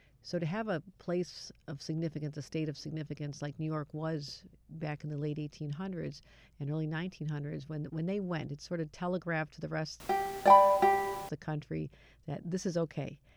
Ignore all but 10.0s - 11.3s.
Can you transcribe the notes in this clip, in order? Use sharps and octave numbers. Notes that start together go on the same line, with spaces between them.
G4
D5 G5 B5
G4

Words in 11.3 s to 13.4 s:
the country that this is okay.